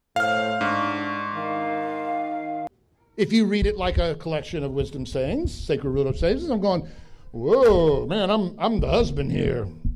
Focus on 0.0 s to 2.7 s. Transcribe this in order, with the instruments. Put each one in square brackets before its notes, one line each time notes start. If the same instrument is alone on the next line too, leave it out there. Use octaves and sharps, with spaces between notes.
[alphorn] A2 [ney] C5 [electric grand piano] F5 F6
[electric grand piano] G#2 [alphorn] D4 [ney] C#6
[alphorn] D#3 [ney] F5